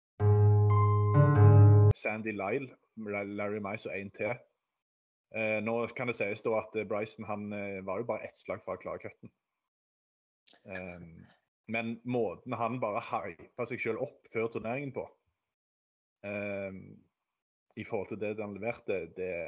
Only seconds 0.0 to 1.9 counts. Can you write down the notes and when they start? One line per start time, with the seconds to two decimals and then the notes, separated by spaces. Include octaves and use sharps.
0.20 G#2
0.70 C6
1.14 D3
1.35 G#2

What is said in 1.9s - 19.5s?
Sandy Lyle, Larry Mice og én til. Eh, nå kan det sies da at eh, Bryson han eh, var jo bare ett slag fra å klare cutten. Ehm, men måten han bare hypa seg selv opp før turneringen på, ehm, i forhold til det han leverte, det